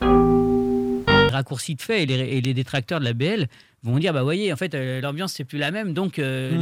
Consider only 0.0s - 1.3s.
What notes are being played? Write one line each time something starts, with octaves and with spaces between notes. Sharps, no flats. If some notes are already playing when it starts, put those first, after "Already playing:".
A1 B3 G4 G#4
G1 G2 A#4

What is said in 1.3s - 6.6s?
raccourcis de fait et les, et les détracteurs de la BL vont dire bah voyez en fait euh, l'ambiance c'est plus la même donc euh, Mm.